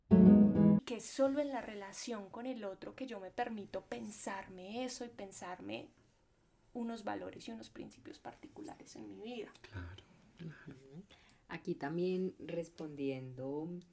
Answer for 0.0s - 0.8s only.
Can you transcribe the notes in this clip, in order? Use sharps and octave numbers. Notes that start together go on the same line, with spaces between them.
D#2 F#3 A3
G#3 B3
D#2
E3 G#3